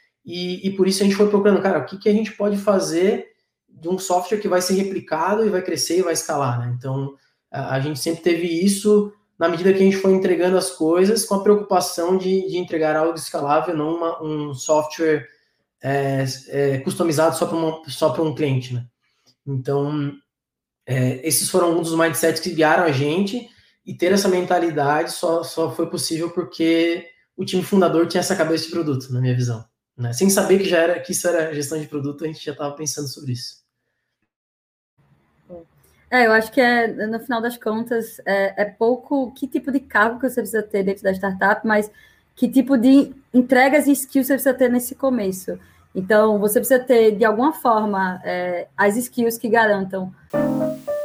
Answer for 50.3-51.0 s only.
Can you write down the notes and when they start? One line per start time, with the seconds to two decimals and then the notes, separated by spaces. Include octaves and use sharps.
50.33 D3 A3 C4 D#4 D5
50.60 D#5
50.87 D5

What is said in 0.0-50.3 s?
E, e, por isso a gente foi procurando, cara, o que, que a gente pode fazer de um software que vai ser replicado e vai crescer e vai escalar, né? Então a, gente sempre teve isso na medida que a gente foi entregando as coisas com a preocupação de, de entregar algo escalável, não uma, um software é, é, customizado só para um cliente, né? Então, é, esses foram um dos mindsets que guiaram a gente e ter essa mentalidade só, só foi possível porque o time fundador tinha essa cabeça de produto, na minha visão. Né? Sem saber que já era que isso era gestão de produto, a gente já estava pensando sobre isso. É, eu acho que é, no final das contas, é, é, pouco que tipo de cargo que você precisa ter dentro da startup, mas que tipo de entregas e skills você precisa ter nesse começo. Então, você precisa ter, de alguma forma, é, as skills que garantam